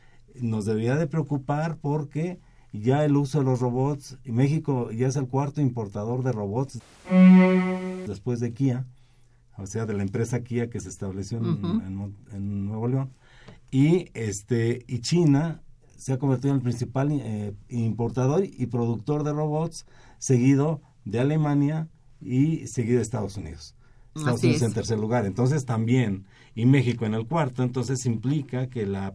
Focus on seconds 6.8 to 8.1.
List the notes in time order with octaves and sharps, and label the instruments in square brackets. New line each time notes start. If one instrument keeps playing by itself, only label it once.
[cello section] F#3